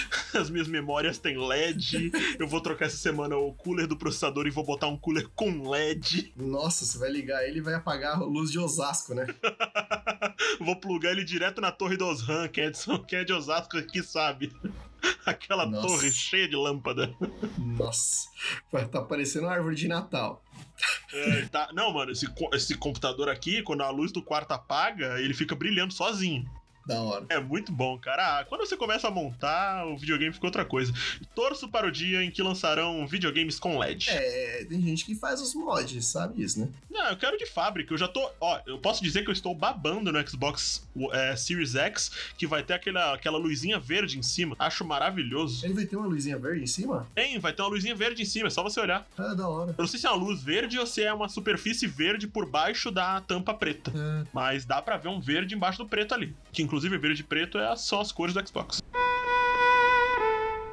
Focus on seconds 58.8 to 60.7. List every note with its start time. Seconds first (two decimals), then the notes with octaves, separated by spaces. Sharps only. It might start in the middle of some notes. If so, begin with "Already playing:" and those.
58.95 B4
59.26 B4
59.58 B4
60.20 A4